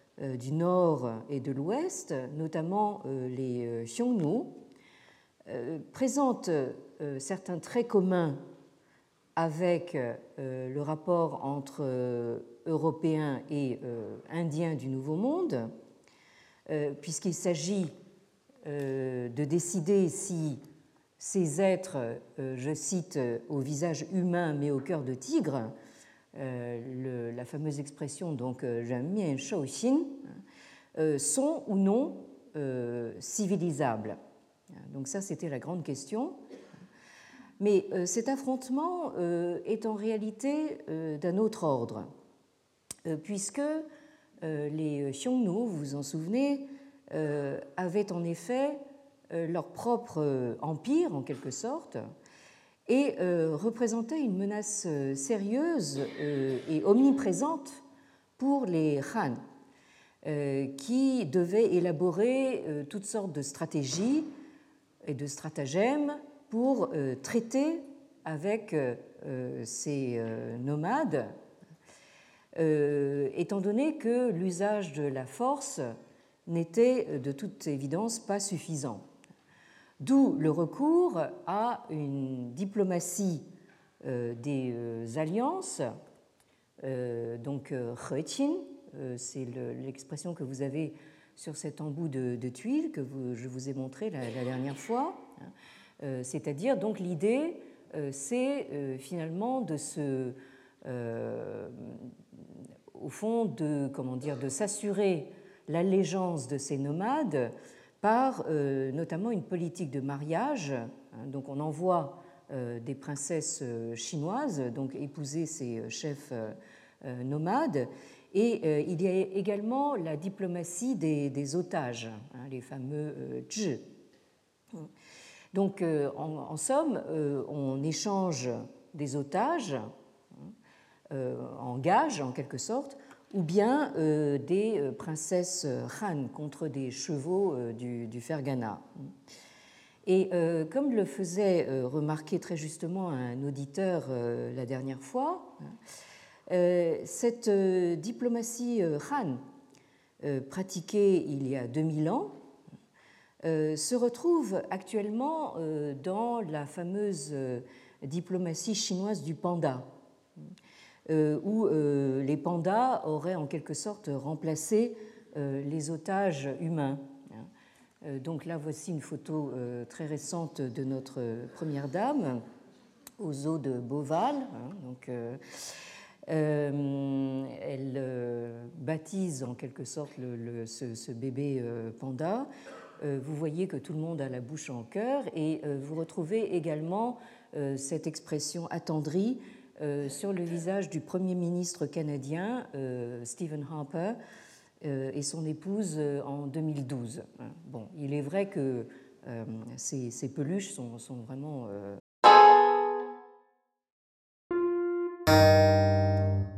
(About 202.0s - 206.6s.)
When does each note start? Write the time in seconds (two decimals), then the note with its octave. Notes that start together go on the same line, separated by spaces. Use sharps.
202.24 B3 G#4 A4 C5
204.51 F4
205.27 G2 D#3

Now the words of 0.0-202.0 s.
du nord et de l'ouest, notamment euh, les euh, Xiongnu, présentent certains traits communs avec le rapport entre Européens et Indiens du Nouveau Monde, puisqu'il s'agit de décider si ces êtres, je cite, au visage humain mais au cœur de tigre, euh, la fameuse expression donc euh, euh, sont ou non civilisables. Donc ça, c'était la grande question. Mais cet affrontement est en réalité d'un autre ordre, puisque les Xiongnu, vous vous en souvenez, avaient en effet leur propre empire, en quelque sorte, et euh, représentait une menace euh, sérieuse euh, et omniprésente pour les Han, qui devaient élaborer toutes sortes de stratégies et de stratagèmes pour traiter avec ces nomades, étant donné que l'usage de la force n'était de toute évidence pas suffisant. D'où le recours à une diplomatie euh, des euh, alliances, euh, donc Heqin, c'est l'expression que vous avez sur cet embout de, tuiles que je vous ai montré la, dernière fois. Hein. C'est-à-dire, donc, l'idée, c'est finalement de se. au fond, de, comment dire, de s'assurer l'allégeance de ces nomades par euh, notamment une politique de mariage. Hein, donc on envoie euh, des princesses euh, chinoises, donc épouser ces chefs nomades. Et il y a également la diplomatie des, otages, hein, les fameux zhi. Donc en, somme, on échange des otages hein, en gage en quelque sorte ou bien euh, des euh, princesses Han contre des chevaux euh, du, Fergana. Et comme le faisait remarquer très justement un auditeur la dernière fois, cette diplomatie Han pratiquée il y a 2000 ans se retrouve actuellement dans la fameuse diplomatie chinoise du panda euh, où euh, les pandas auraient en quelque sorte remplacé euh, les otages humains. Donc là, voici une photo très récente de notre première dame aux eaux de Beauval. Hein. Donc, elle baptise en quelque sorte ce, bébé panda vous voyez que tout le monde a la bouche en cœur et vous retrouvez également cette expression attendrie sur le visage du Premier ministre canadien, Stephen Harper, et son épouse en 2012. Bon, il est vrai que ces, peluches sont, vraiment